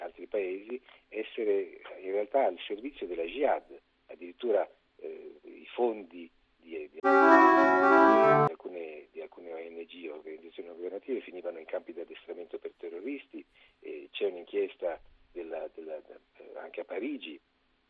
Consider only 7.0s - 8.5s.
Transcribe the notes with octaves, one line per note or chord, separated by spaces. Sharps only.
C#4 G4
E4
F#4
E4
C#4 F#4
C#4
G4
E4
A3 G4
D3 A4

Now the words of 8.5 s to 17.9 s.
alcune, di, alcune, ONG, organizzazioni governative, finivano in campi di addestramento per terroristi, c'è un'inchiesta anche a Parigi,